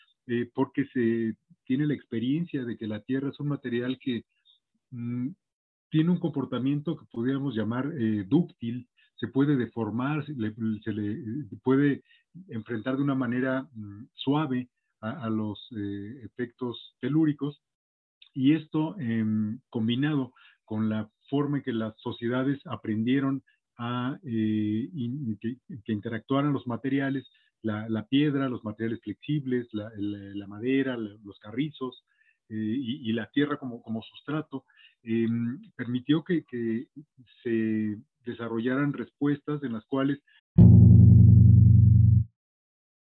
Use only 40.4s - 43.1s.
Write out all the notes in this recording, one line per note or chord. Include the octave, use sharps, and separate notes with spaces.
F#2 A#2 F3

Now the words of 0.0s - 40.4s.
eh, porque se tiene la experiencia de que la tierra es un material que mm, tiene un comportamiento que podríamos llamar dúctil, se puede deformar, se le, se le, puede enfrentar de una manera mm, suave a, los eh, efectos telúricos y esto em, combinado con la forma en que las sociedades aprendieron a eh, que, interactuaran los materiales, la, piedra, los materiales flexibles, la, madera, los carrizos eh, y, la tierra como, como sustrato, em, permitió que, que, se desarrollaran respuestas en las cuales